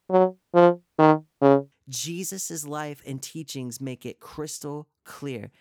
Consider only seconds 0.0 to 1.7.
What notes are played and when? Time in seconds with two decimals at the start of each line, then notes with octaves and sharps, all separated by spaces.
0.11 F#3
0.55 F3
0.99 D#3
1.42 C#3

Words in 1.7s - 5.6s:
Jesus' life and teachings make it crystal clear.